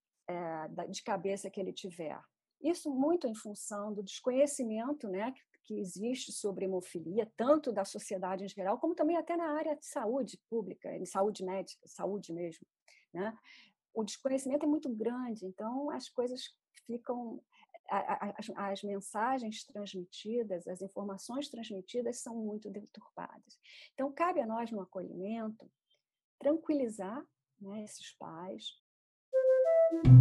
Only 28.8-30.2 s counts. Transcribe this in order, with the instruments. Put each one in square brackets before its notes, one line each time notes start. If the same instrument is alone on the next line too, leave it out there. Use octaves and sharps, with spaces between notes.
[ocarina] C5
C5
E5
E4
[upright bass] B2 [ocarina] C4